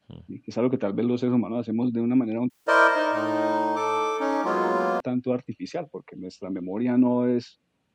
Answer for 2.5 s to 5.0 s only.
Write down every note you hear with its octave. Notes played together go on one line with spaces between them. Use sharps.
E4 A#4 C5 D5 D#5
D#4
A2 D#4
A4 D6
C#4 D#4
F#3 G#3 A#3 B3 F4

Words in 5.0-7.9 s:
tanto artificial, porque nuestra memoria no es,